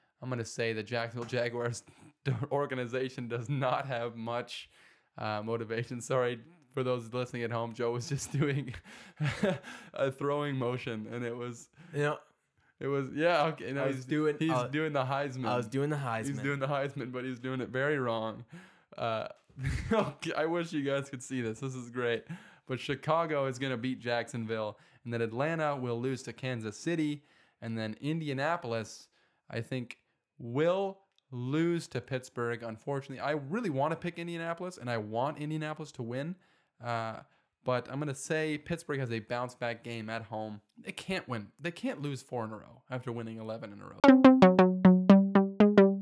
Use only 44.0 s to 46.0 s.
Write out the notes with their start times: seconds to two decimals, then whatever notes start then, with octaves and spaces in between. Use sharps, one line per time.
44.04 C#4
44.08 C4
44.25 C4
44.42 F#3
44.59 F#3
44.85 F#3
45.10 G3
45.35 G3
45.60 G#3
45.78 G3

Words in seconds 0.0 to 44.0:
I'm going to say the Jacksonville Jaguars organization does not have much uh, motivation. Sorry for those listening at home. Joe was just doing a throwing motion, and it was You know, it was yeah okay. No, I was he's doing- he's uh, doing the Heisman. I was doing the Heisman. He's doing the Heisman, but he's doing it very wrong. Uh, okay, I wish you guys could see this. This is great. But Chicago is going to beat Jacksonville, and then Atlanta will lose to Kansas City. And then Indianapolis, I think, will lose to Pittsburgh. Unfortunately, I really want to pick Indianapolis and I want Indianapolis to win. Uh, but I'm going to say Pittsburgh has a bounce back game at home. They can't win. They can't lose four in a row after winning 11 in a row.